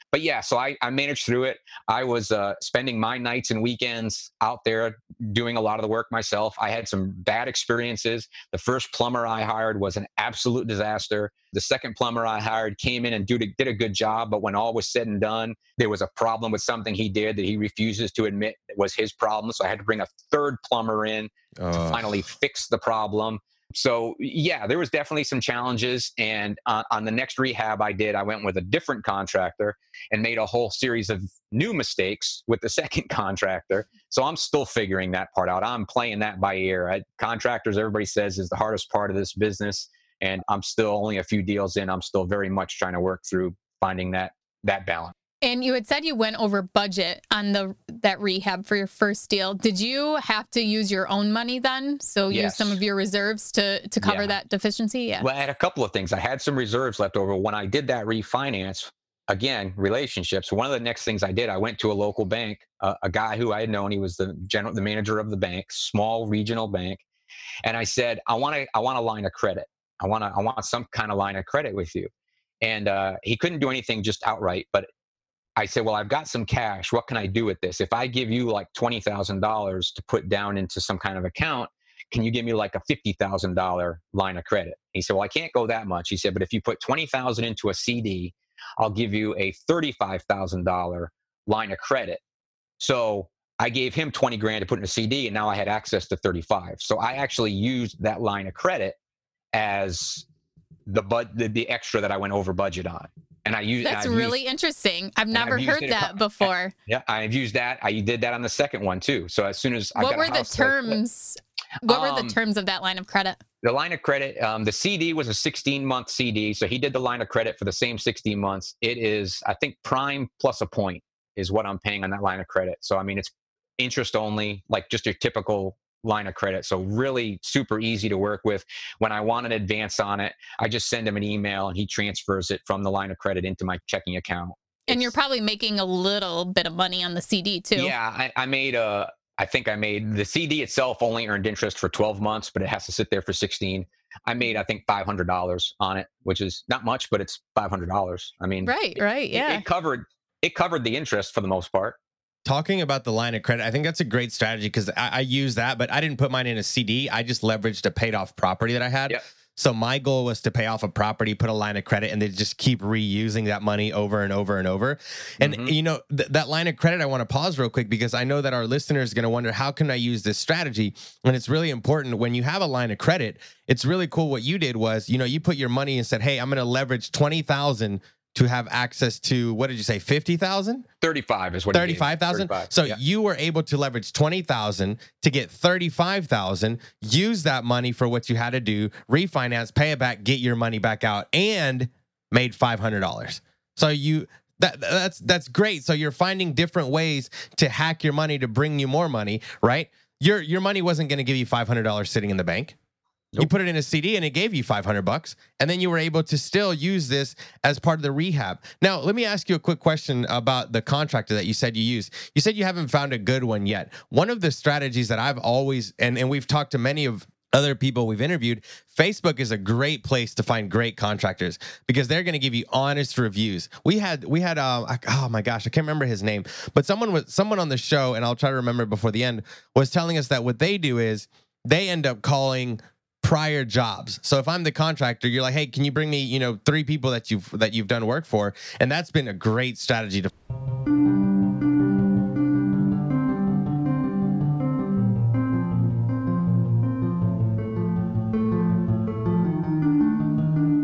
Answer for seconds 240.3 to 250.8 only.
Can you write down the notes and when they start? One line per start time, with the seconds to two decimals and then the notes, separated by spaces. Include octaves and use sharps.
240.50 C3
240.68 C3
240.87 D4
241.05 G3
241.24 C3
241.43 C3
241.61 D4
241.80 G3
241.99 C3
242.17 C3
242.36 D4
242.55 G3
242.73 D3
242.92 D3
243.10 C4
243.29 G3
243.47 D3
243.66 D3
243.86 C4
244.04 G3
244.22 D3
244.41 D3
244.60 C4
244.79 G3
244.97 A#2
245.16 A#2
245.34 C4
245.53 F3
245.71 A#2
245.90 A#2
246.09 C4
246.27 F3
246.47 A#2
246.65 A#2
246.83 C4
247.02 F3
247.22 A2
247.40 A2
247.58 A3
247.76 F3
247.96 A2
248.15 A2
248.33 A3
248.52 F3
248.70 A2
248.88 A2
249.07 A3
249.26 F3
249.45 D#3
249.63 D#3
249.82 D4
250.01 A3
250.20 D#3
250.38 D#3
250.56 D4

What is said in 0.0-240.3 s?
But yeah, so I, I managed through it. I was uh, spending my nights and weekends out there doing a lot of the work myself. I had some bad experiences. The first plumber I hired was an absolute disaster. The second plumber I hired came in and did a, did a good job, but when all was said and done, there was a problem with something he did that he refuses to admit was his problem. So I had to bring a third plumber in to Oh. finally fix the problem. So yeah, there was definitely some challenges. And uh, on the next rehab I did, I went with a different contractor and made a whole series of new mistakes with the second contractor. So I'm still figuring that part out. I'm playing that by ear. I, contractors, everybody says, is the hardest part of this business, and I'm still only a few deals in. I'm still very much trying to work through finding that that balance. And you had said you went over budget on the that rehab for your first deal. Did you have to use your own money then? So use some of your reserves to to cover Yeah. that deficiency? Yeah. Well, I had a couple of things. I had some reserves left over. When I did that refinance, again, relationships. One of the next things I did, I went to a local bank, uh, a guy who I had known. He was the general, the manager of the bank, small regional bank, and I said, I want to, I want a line of credit. I want to, I want some kind of line of credit with you. And uh, he couldn't do anything just outright, but I said, well, I've got some cash. What can I do with this? If I give you like twenty thousand dollars to put down into some kind of account, can you give me like a fifty thousand dollar line of credit? He said, well, I can't go that much. He said, but if you put twenty thousand into a CD, I'll give you a thirty-five thousand dollar line of credit. So I gave him twenty grand to put in a CD, and now I had access to thirty-five. So I actually used that line of credit as the bud the, the extra that I went over budget on. And I used That's I've used- really interesting. I've I've never heard it a that before. yeah, I've used that. I did that on the second one too. So as soon as I what were the house that I flipped- terms? What were Um, the terms of that line of credit? the line of credit, um, the CD was a 16 month CD. So he did the line of credit for the same 16 months. It is, I think, prime plus a point is what I'm paying on that line of credit. So, I mean, it's interest only, like just your typical line of credit. So, really super easy to work with. When I want an advance on it, I just send him an email and he transfers it from the line of credit into my checking account. And you're probably making a little bit of money on the CD too. Yeah, I, I made a. I think I made the CD itself only earned interest for 12 months, but it has to sit there for 16. I made I think $500 on it, which is not much, but it's $500. I mean, Right, right. it- Yeah. it, covered it covered the interest for the most part. Talking about the line of credit, I think that's a great strategy because I, I use that, but I didn't put mine in a CD. I just leveraged a paid off property that I had. Yep. So my goal was to pay off a property, put a line of credit, and then just keep reusing that money over and over and over. And Mhm. you know th- that line of credit, I want to pause real quick because I know that our listeners are going to wonder how can I use this strategy. And it's really important when you have a line of credit. It's really cool. What you did was, you know, you put your money and said, "Hey, I'm going to leverage twenty thousand to have access to what did you say, fifty thousand? 35 is what he gave me. 35,000. 35, So yeah. you were able to leverage 20,000 to get 35,000, use that money for what you had to do, refinance, pay it back, get your money back out and made $500. So you that that's that's great. So you're finding different ways to hack your money to bring you more money, right? Your your money wasn't going to give you $500 sitting in the bank. You put it in a CD and it gave you 500 bucks and then you were able to still use this as part of the rehab. Now, let me ask you a quick question about the contractor that you said you used. You said you haven't found a good one yet. One of the strategies that I've always and and we've talked to many of other people we've interviewed, Facebook is a great place to find great contractors because they're going to give you honest reviews. We had we had uh, oh my gosh, I can't remember his name, but someone was someone on the show, and I'll try to remember before the end, was telling us that what they do is they end up calling prior jobs. So if I'm the contractor, you're like, hey, can you bring me, you know, three people that you've that you've done work for, and that's been a great strategy to